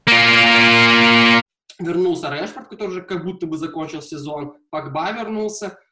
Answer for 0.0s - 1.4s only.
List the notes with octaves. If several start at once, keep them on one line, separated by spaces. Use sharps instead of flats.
A#3 F4